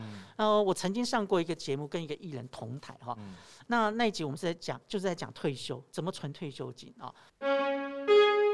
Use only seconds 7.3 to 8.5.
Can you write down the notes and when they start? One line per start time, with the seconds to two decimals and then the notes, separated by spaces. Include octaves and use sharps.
7.42 C#4
8.09 G#4